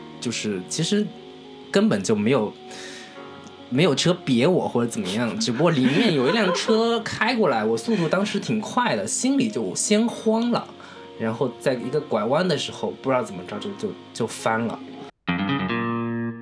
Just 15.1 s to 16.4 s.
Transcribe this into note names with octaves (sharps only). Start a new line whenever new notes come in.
F2
G2
C#3
F#2
A#2